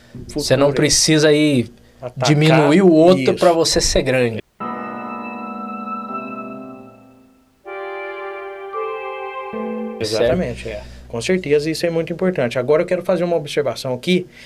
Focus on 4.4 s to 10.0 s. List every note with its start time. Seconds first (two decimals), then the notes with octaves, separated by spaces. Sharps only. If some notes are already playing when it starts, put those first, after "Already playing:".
4.60 A#2 G#3 B3 D4 E6
6.08 C3 F5
7.64 F4 G4 G#4 D5
8.73 A4 C5 G#5 C6 D6
9.53 A3 B4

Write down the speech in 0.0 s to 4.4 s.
Você não futuro precisa aí atacar diminuir o outro para você ser grande.